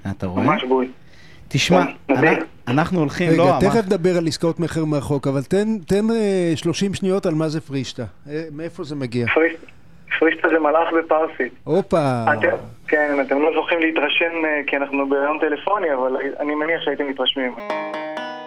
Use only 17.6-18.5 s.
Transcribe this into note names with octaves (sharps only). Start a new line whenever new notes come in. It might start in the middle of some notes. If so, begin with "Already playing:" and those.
Already playing: G#3
D#3
D#3
B3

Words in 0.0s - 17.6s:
אתה רואה? ממש בול. תשמע. אנחנו- הולכים, רגע, לא, אמר- תכף נדבר על עסקאות מכר מרחוק, אבל תן- תן אה, 30 שניות על מה זה פרישטה. אה, מאיפה זה מגיע? פריש- פרישטה זה מלאך בפרסית. הופה. כן, אתם לא זוכים להתרשם אה, כי אנחנו בהיריון טלפוני, אבל אני מניח שהייתם מתרשמים.